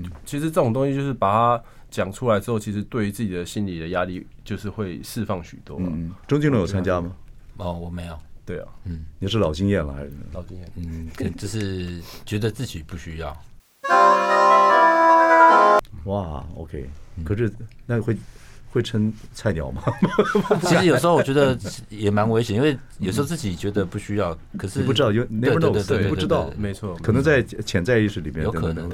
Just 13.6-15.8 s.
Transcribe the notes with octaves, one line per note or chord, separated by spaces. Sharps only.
C#5
G3 C4 F4 C5
C#5
D#5
E5
B3 E4 D5
C#5
C5
B4
A#4
G#3 C4 F4 A4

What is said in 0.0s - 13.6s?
其实这种东西就是把它。讲出来之后，其实对于自己的心理的压力，就是会释放许多。嗯，钟金龙有参加吗？哦，我没有。对啊，嗯，你是老经验了还是？老经验。嗯，可就是觉得自己不需要。